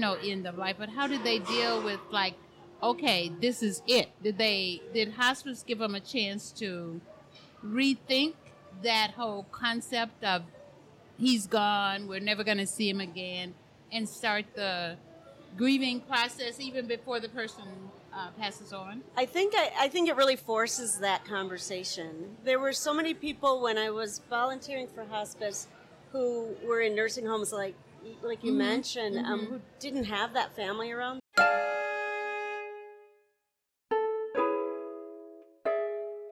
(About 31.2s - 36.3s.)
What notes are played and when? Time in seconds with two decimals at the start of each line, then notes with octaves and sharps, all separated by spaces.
31.37 G#4 D5 F5 A5 F6
33.91 A4
34.35 E4 G#4 B4 C#5
35.65 G#4 D5 E5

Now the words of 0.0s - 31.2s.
know end of life, but how did they deal with like, okay, this is it? Did they did hospice give them a chance to rethink that whole concept of he's gone, we're never going to see him again, and start the grieving process even before the person uh, passes on? I think I, I think it really forces that conversation. There were so many people when I was volunteering for hospice who were in nursing homes, like like you Mhm, mentioned, um, mhm. who didn't have that family around